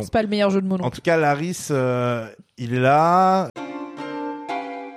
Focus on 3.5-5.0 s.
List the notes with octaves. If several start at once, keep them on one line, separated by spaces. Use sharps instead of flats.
C#4 D4 F4 C5
C4 D4 A#4 C5
C#4 G4 B4 F5 G5 G#5